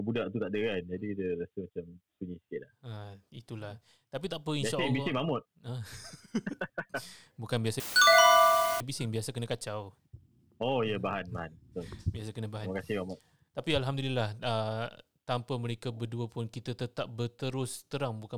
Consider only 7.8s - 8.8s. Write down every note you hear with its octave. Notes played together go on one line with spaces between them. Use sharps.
F#6
D6
E5
F5
B5